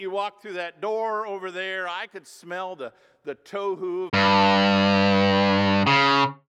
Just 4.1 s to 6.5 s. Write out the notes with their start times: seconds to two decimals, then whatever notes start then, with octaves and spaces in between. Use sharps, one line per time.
4.13 G2
5.87 C#3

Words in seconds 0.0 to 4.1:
you walk through that door over there, I could smell the, the tohu